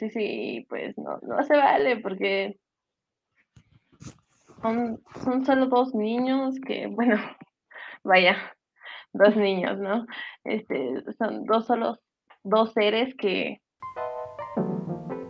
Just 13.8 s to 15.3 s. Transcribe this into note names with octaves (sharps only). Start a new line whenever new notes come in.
C6
B4 D#5 E5 F#5 A5 C6
D5 A#5 C6
D3 E3 F#3 G3 A3 B3
D#3 F3 A#3
C4 G4 A4 B4